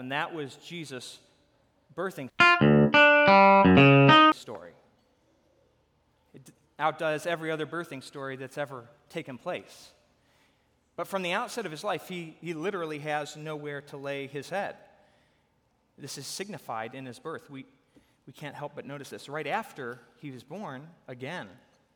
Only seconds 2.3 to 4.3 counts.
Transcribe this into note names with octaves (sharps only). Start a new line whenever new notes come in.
F4
D2
D4
G3
F#2
C#3
D#4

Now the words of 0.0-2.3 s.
And that was Jesus' birthing